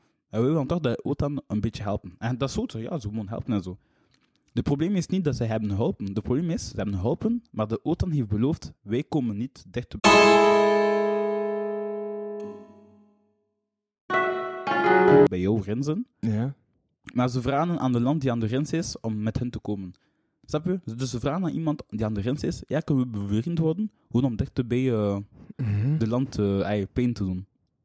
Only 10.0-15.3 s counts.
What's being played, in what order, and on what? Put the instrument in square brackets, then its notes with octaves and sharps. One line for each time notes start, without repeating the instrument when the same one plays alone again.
[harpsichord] G#3 E4 A4 D#5
[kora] F#4 E5
C#4 F4
F#3 G#4
[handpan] D3 D4 G#4 [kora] E4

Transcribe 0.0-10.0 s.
en wij willen toch de OTAN een beetje helpen. En dat is zo, ja, ze moeten helpen en zo. Het probleem is niet dat ze hebben geholpen. Het probleem is, ze hebben geholpen, maar de OTAN heeft beloofd, wij komen niet dichter